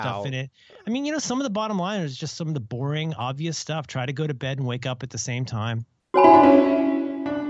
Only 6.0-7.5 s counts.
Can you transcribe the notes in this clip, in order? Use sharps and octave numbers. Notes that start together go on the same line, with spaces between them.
F#4 C#5 G#5 B5
E4
D4
C#4 E4
D4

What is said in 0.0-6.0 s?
stuff in it. I mean, you know, some of the bottom line is just some of the boring, obvious stuff. Try to go to bed and wake up at the same time.